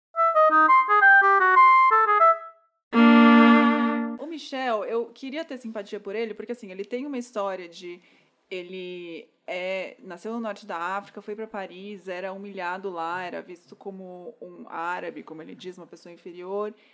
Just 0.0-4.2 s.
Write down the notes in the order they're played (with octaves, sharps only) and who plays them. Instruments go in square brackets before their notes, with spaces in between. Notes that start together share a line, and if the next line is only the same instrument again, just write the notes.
[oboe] E5
D#5
D#4
C6
G#4
G5
G4
F#4
C6
A4
G#4
E5
[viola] A#3 D4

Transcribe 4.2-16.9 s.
O Michel, eu queria ter simpatia por ele, porque assim, ele tem uma história de. Ele é, nasceu no norte da África, foi para Paris, era humilhado lá, era visto como um árabe, como ele diz, uma pessoa inferior.